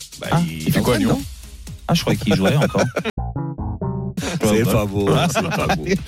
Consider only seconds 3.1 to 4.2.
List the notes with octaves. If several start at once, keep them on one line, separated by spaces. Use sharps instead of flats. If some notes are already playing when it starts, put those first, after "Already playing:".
A#1
C#3 E3
A1 E2 G#2
D#1 C3 F#3 G3